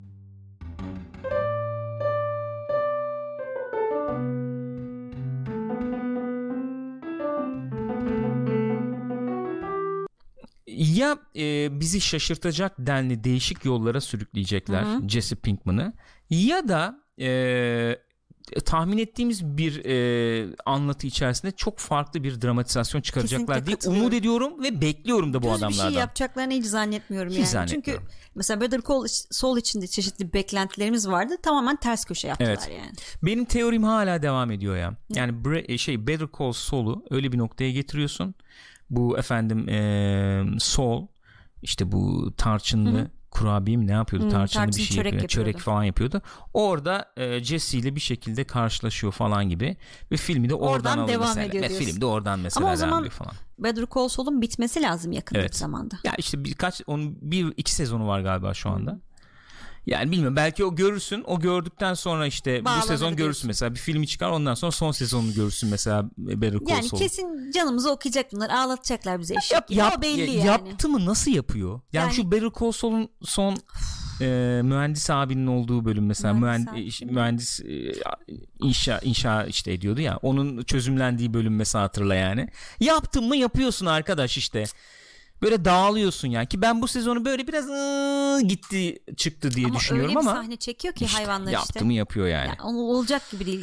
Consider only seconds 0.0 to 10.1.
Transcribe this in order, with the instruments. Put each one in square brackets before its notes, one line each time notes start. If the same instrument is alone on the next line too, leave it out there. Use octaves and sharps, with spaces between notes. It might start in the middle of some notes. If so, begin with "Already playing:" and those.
Already playing: [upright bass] G2
E2
F#2
E2
F#2
[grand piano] C5
[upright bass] A2 [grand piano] D5
[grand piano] D5
[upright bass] B2 [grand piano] D5
[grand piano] C5
B4
A4
D4
[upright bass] C3 [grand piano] B3
[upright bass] B2
C3
[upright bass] E3 [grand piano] A3
[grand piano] B3
[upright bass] D3
[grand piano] B3
B3
C4
E4
D4
C4
[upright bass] C3
[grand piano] A3
[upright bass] B2
[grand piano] B3
[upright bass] C3
[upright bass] B2 [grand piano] A3
[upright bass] C3
[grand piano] B3
A3
B3
B3
B3
F#4
E4
[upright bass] E3 [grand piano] G4